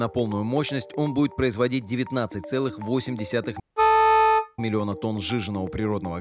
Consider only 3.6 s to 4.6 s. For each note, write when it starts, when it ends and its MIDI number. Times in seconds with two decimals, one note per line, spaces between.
3.78 4.38 69
3.78 4.38 87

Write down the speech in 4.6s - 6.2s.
миллиона тонн сжиженного природного